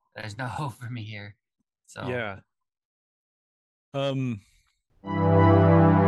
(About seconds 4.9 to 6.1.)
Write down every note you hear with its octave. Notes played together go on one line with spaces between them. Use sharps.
G2 E3 B5
B5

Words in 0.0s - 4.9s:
there's no hope for me here. So yeah um